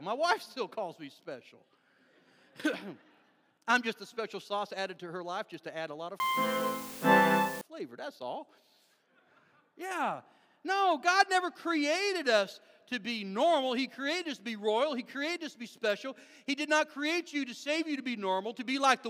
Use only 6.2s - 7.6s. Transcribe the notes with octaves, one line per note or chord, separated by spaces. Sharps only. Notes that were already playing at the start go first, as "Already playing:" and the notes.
Already playing: C6
E3 A3 C4
E3 G3 C4 A5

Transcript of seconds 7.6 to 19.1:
flavor. That's all. Yeah. No, God never created us to be normal. He created us to be royal. He created us to be special. He did not create you to save you to be normal, to be like the